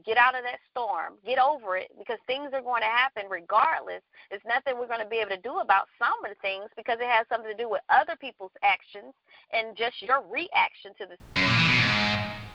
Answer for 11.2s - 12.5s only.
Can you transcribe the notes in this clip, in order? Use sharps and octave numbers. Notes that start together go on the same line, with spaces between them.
F#2
A#2
E3
B2
G#2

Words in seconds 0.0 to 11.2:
get out of that storm get over it. Because things are going to happen regardless. There's nothing we're going to be able to do about some of the things because it has something to do with other people's actions and just your reaction to the